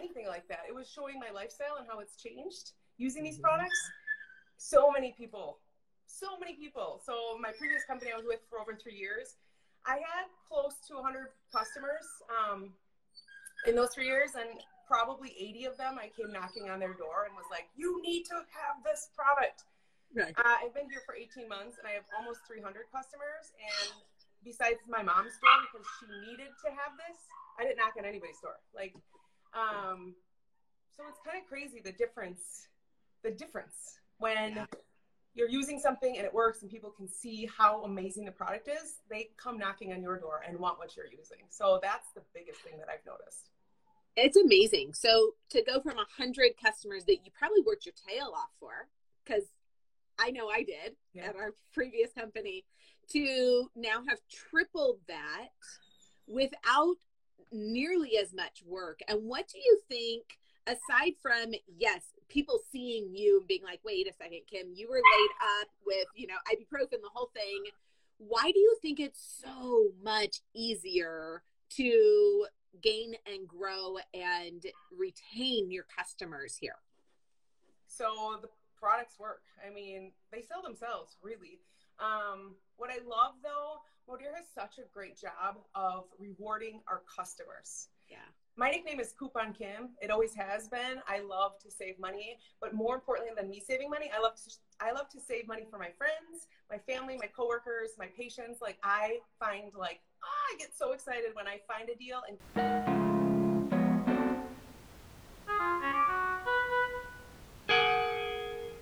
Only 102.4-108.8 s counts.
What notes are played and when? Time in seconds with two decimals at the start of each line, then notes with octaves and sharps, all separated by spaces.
102.56 G#2 A#4 F#5
102.87 C#3 F3 G#3 A3 F4
103.72 F3 G#3 B3 F#4 C#5
104.07 B3 C4 D4 F#4 A4 C5
105.48 G#4
105.60 F4
105.81 C#4
105.93 D6
106.08 F#4
106.46 B4
106.71 B4
107.69 G#4 A#4 F#5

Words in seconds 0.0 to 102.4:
anything like that it was showing my lifestyle and how it's changed using these mm-hmm. products so many people so many people. So my previous company I was with for over three years, I had close to 100 customers um, in those three years, and probably 80 of them I came knocking on their door and was like, "You need to have this product." Right. Uh, I've been here for 18 months, and I have almost 300 customers. And besides my mom's door, because she needed to have this, I didn't knock on anybody's door. Like, um, so it's kind of crazy the difference. The difference when yeah you're using something and it works and people can see how amazing the product is, they come knocking on your door and want what you're using. So that's the biggest thing that I've noticed. It's amazing. So to go from a hundred customers that you probably worked your tail off for, because I know I did yeah. at our previous company, to now have tripled that without nearly as much work. And what do you think, aside from, yes, people seeing you and being like, wait a second, Kim, you were laid up with, you know, ibuprofen, the whole thing. Why do you think it's so much easier to gain and grow and retain your customers here? So the products work. I mean, they sell themselves, really. Um, what I love though, Modere has such a great job of rewarding our customers. Yeah. My nickname is Coupon Kim. It always has been. I love to save money, but more importantly than me saving money, I love to I love to save money for my friends, my family, my coworkers, my patients. Like I find like oh, I get so excited when I find a deal and